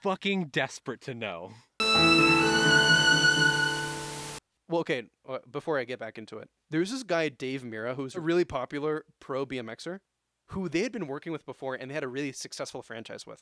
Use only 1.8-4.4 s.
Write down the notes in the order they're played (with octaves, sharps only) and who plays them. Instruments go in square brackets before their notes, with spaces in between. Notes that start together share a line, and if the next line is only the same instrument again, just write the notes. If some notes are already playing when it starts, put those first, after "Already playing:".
Already playing: [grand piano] A3 [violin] E6
[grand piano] E2
D3
[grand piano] A3 [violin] F#6
[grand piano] D3
D3
D3
D3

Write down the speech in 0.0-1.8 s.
fucking desperate to know.